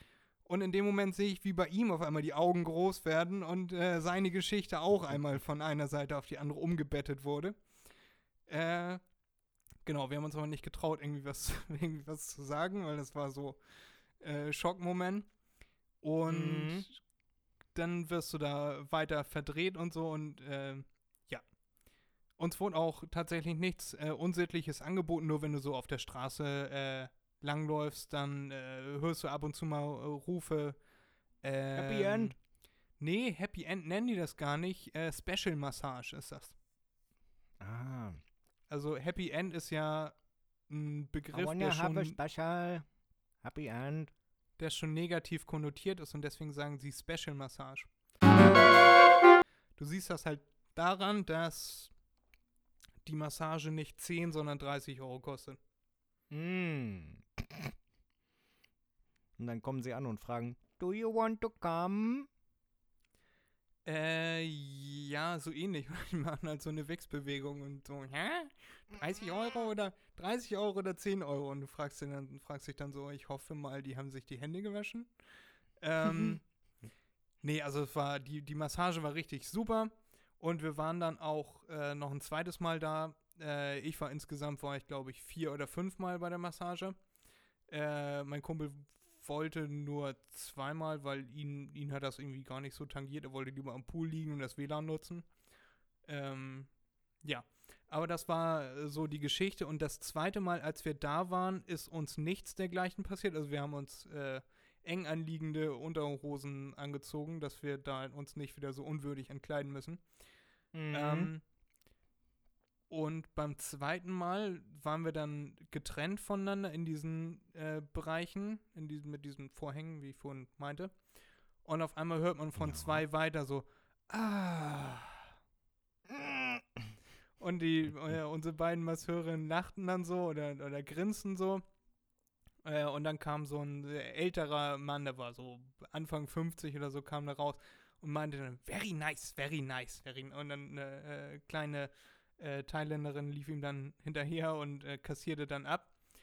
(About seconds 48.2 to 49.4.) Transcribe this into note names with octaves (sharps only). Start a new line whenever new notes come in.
G#2 F#3 C#4
G3 A#3
F4 B4 C#5 E5 C#6
F5
C5
F4 G4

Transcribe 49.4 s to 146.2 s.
Du siehst das halt daran, dass die Massage nicht 10, sondern 30 Euro kostet. Mm. Und dann kommen sie an und fragen, Do you want to come? Äh, ja, so ähnlich. Die machen halt so eine Wechsbewegung und so, hä? 30 Euro oder 30 Euro oder 10 Euro? Und du fragst, dann, fragst dich dann so, ich hoffe mal, die haben sich die Hände gewaschen. Ähm, nee, also es war, die, die Massage war richtig super. Und wir waren dann auch äh, noch ein zweites Mal da. Äh, ich war insgesamt, war ich glaube ich, vier oder fünf Mal bei der Massage. Äh, mein Kumpel wollte nur zweimal, weil ihn, ihn hat das irgendwie gar nicht so tangiert. Er wollte lieber am Pool liegen und das WLAN nutzen. Ähm, ja, aber das war so die Geschichte. Und das zweite Mal, als wir da waren, ist uns nichts dergleichen passiert. Also wir haben uns äh, eng anliegende Unterhosen angezogen, dass wir da uns nicht wieder so unwürdig entkleiden müssen. Mhm. Ähm, und beim zweiten Mal waren wir dann getrennt voneinander in diesen äh, Bereichen, in diesen, mit diesen Vorhängen, wie ich vorhin meinte. Und auf einmal hört man von Ja. zwei weiter so, ah. Und die, äh, unsere beiden Masseurinnen lachten dann so oder, oder grinsten so. Äh, und dann kam so ein äh, älterer Mann, der war so Anfang 50 oder so, kam da raus und meinte dann, very nice, very nice, very Und dann eine äh, kleine äh, Thailänderin lief ihm dann hinterher und äh, kassierte dann ab.